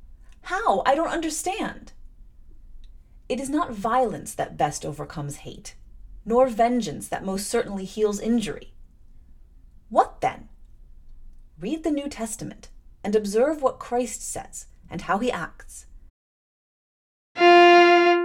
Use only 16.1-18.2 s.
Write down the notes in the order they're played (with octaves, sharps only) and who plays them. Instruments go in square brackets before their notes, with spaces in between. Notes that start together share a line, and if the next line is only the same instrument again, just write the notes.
[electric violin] F4 F5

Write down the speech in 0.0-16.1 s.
How? I don't understand. It is not violence that best overcomes hate, nor vengeance that most certainly heals injury. What then? Read the New Testament and observe what Christ says and how he acts